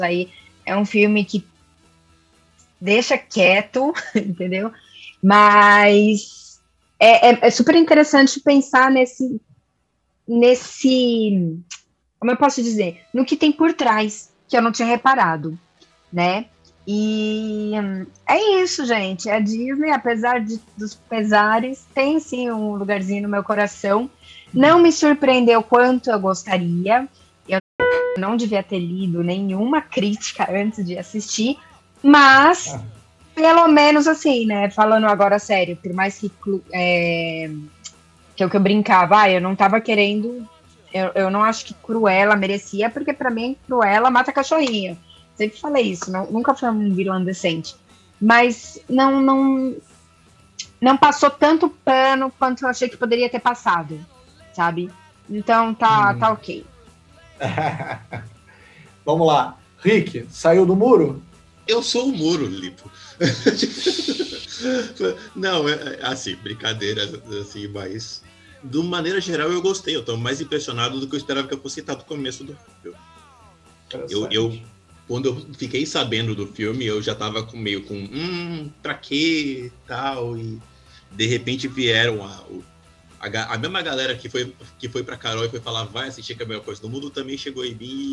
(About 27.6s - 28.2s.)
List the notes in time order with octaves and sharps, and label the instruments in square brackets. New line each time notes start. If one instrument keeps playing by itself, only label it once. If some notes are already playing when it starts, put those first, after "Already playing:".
[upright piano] B4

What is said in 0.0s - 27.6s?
aí é um filme que deixa quieto, entendeu? Mas é, é- é super interessante pensar nesse nesse como eu posso dizer, no que tem por trás que eu não tinha reparado, né? E hum, é isso, gente. A Disney, apesar de- dos pesares, tem sim um lugarzinho no meu coração. Não me surpreendeu quanto eu gostaria. Eu